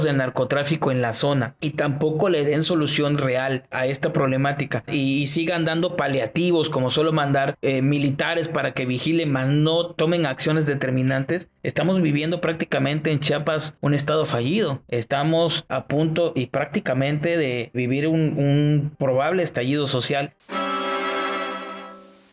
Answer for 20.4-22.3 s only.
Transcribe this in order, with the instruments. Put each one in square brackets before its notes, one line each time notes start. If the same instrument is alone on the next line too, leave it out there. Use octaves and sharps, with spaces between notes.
[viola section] G3 C4 C#4 E4 E5